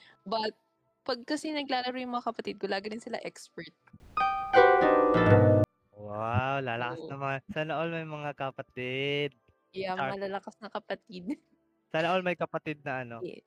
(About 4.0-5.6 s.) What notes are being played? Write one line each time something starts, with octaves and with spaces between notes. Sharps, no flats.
G5 D#6
F#4 G4 B4 C5 F#5 G5
D4 D#4
A#1 A4
G#2 B2